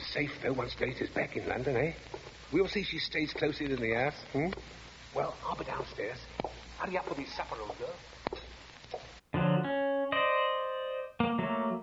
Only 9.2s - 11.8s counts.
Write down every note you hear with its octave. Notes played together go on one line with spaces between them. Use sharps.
D3 F3 F#3
C#4
C5 D5 D#5
A#3
F#3 A3 A#3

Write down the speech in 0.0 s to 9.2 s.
safe, though, once Daisy's back in London, eh? We'll see she stays closer than the house, hmm? Well, I'll be downstairs. Hurry up with his supper, old girl.